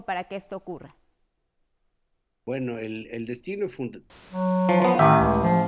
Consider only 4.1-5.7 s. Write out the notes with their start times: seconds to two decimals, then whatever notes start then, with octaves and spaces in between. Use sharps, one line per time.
4.33 F#3
4.69 F3
4.82 F3 B3
4.99 A1 D#3 G4 E5
5.19 C#2
5.43 F3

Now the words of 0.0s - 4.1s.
para que esto ocurra? Bueno, el, destino